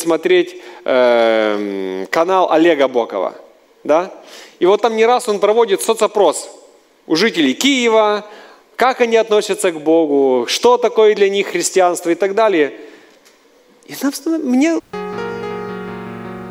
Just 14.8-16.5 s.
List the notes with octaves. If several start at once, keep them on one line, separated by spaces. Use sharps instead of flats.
F#3 G#4
A#2
A#4
A#2
G#4
F#3
F#3
A#2
A#2
F#3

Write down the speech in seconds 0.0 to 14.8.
смотреть э, канал Олега Бокова. Да? И вот там не раз он проводит соцопрос у жителей Киева, как они относятся к Богу, что такое для них христианство и так далее. И мне